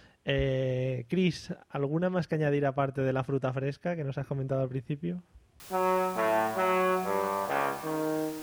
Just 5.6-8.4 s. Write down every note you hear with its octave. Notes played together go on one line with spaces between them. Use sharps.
F#3
A2
F#3
G2
C#2
D#3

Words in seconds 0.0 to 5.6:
Eh, Chris, ¿alguna más que añadir aparte de la fruta fresca que nos has comentado al principio?